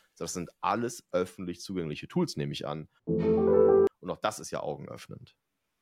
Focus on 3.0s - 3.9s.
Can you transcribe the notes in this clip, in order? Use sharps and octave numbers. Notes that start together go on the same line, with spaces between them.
F2 E3 A3
A3
G4
B4
A4
G4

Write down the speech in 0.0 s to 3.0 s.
Das sind alles öffentlich zugängliche Tools, nehme ich an.